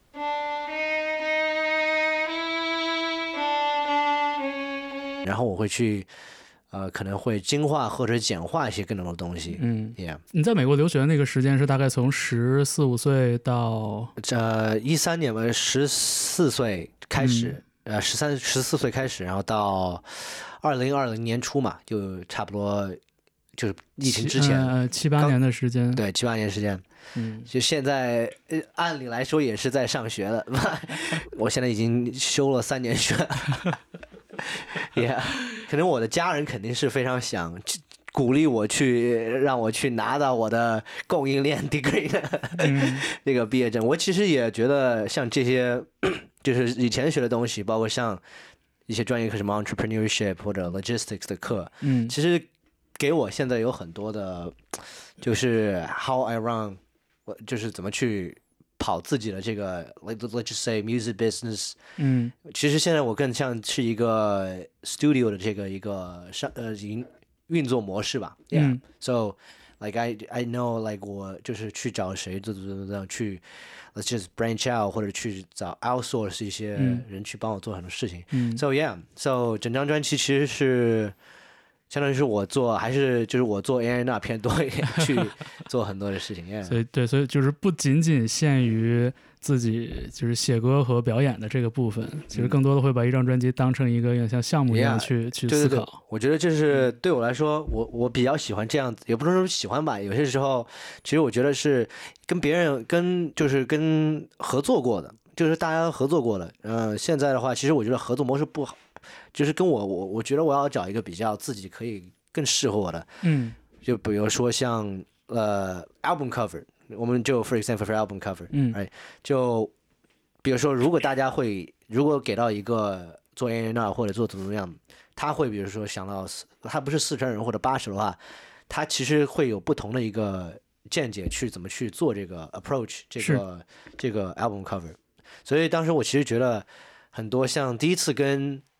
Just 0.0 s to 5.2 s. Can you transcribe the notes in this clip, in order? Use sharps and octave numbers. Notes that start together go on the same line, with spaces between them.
D4
D#4
D#4
E4
D4
D4
C#4
C#4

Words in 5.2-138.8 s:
然后我会去呃可能会精化或者简化一些更多的东西。嗯，Yeah，你在美国留学的那个时间是大概从十四五岁到呃一三年吧，十四岁开始。呃，十三、十四岁开始，然后到二零二零年初嘛，就差不多就是疫情之前，呃七八年的时间，，对，七八年时间，嗯。就现在，呃，按理来说也是在上学了，我现在已经修了三年学，yeah，可能我的家人肯定是非常想去 鼓励我去，让我去拿到我的供应链 degree 的 嗯。那个毕业证。我其实也觉得像这些，就是以前学的东西，包括像 一些专业课，什么 entrepreneurship 或者 logistics 的课，嗯。其实给我现在有很多的，就是 how I run，我就是怎么去 跑自己的这个，like let's just say music business。嗯其实现在我更像是一个 studio 的这个一个上呃营 运作模式吧。Yeah，、嗯 so like I I know like 我就是去找谁，怎怎怎怎去，let's just branch out 或者去找 outsource 一些嗯人去帮我做很多事情。嗯 So yeah, so 整张专辑其实是 相当于是我做，还是就是我做 AI 那偏多一点， 去 做很多的事情。Yeah 所以对，所以就是不仅仅限于自己就是写歌和表演的这个部分，其实更多的会把一张专辑当成一个有点像项目一样 Yeah，去去对对对思考。，我觉得这是对我来说，我我比较喜欢这样子，也不能说喜欢吧，有些时候 其实我觉得是跟别人跟就是跟合作过的，就是大家合作过的。嗯、现在的话，其实我觉得合作模式不好，就是跟我我我觉得我要找一个比较自己可以更适合我的，嗯。就比如说像呃 album cover，我们就 for example for album cover，嗯。就 比如说，如果大家会如果给到一个做 A N R 或者做怎么怎么样，他会比如说想到他不是四川人或者八十的话，他其实会有不同的一个见解去怎么去做这个 approach 这个 这个 album cover。所以当时我其实觉得很多像第一次跟